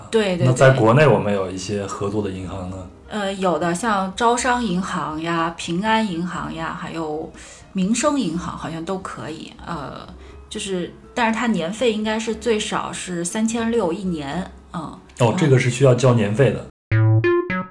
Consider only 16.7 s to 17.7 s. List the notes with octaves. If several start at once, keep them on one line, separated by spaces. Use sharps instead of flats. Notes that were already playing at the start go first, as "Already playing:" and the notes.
A2
F4
F#3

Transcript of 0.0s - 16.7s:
对对那在，国内我们有一些合作的银行呢。呃，有的像招商银行呀、平安银行呀，还有民生银行，好像都可以。呃，就是，但是它年费应该是最少是三千六一年。嗯，哦，这个是需要交年费的。